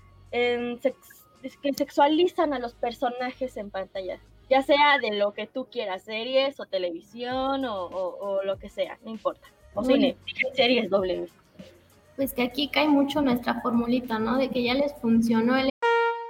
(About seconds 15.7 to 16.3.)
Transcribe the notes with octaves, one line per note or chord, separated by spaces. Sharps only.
A#4